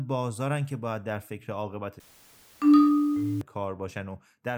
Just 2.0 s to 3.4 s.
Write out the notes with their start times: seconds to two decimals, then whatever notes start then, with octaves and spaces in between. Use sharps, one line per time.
2.62 D4
2.74 D#6
3.16 A2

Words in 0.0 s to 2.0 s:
بازارن که باید در فکر عاقبت